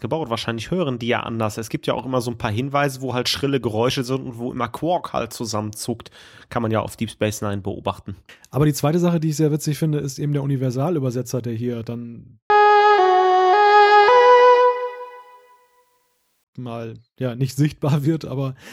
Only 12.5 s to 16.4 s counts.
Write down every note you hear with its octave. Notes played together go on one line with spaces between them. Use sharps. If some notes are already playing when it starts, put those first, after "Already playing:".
Already playing: G#4
F#4
G#4
B4